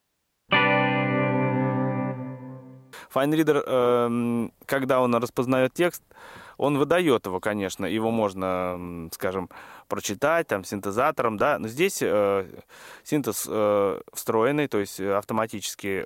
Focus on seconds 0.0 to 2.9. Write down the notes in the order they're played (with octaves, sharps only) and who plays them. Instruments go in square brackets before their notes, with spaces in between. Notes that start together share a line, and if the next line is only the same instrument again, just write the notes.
[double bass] C3 [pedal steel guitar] G3 D4 G4 [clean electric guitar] B4 D5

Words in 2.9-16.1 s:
FineReader, когда он распознает текст, он выдает его, конечно, его можно, скажем, прочитать там синтезатором, да, но здесь э, синтез э, встроенный, то есть автоматически.